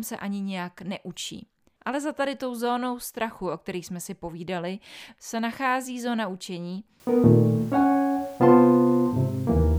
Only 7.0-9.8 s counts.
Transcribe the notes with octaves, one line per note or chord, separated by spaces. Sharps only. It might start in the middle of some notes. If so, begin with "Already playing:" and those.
B3 A#4
A#2 D#3 A3
C#4 C#5 F#5 G#5
C3 B3 F4 C5 A5 C6
G#2 C3
D#2 E3 A#3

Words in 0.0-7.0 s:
se ani nějak neučí. Ale za tady tou zónou strachu, o kterých jsme si povídali, se nachází zóna učení,